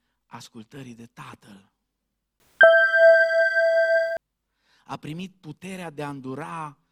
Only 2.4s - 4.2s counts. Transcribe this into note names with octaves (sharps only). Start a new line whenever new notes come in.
E5 G6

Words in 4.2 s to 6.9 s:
a primit puterea de a îndura